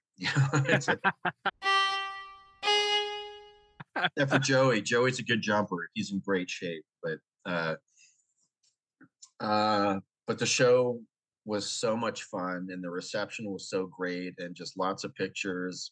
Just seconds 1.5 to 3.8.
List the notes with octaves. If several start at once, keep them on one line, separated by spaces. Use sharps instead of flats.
G4
G#4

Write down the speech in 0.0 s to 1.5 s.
You know, except